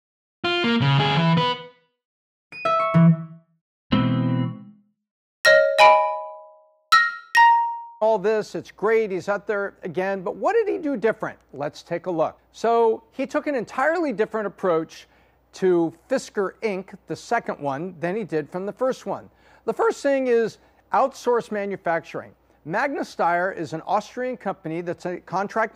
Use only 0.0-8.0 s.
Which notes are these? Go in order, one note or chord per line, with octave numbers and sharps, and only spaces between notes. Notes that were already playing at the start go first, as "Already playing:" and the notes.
F4
A#3
C#3
D2 G#4
E3
B3 B4
D#7
E5
C#6
E3
B2 E3 G#3 C4
C#5 D#5 F6 A#6
D#5 G#5 B5 D7
E6 F6 A#6
A#5 A#6